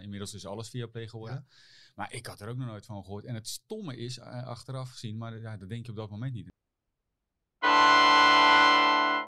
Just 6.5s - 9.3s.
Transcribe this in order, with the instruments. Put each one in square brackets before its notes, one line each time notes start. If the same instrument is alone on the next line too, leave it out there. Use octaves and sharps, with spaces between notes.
[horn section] A2 D4 B4 E5 F#5 C6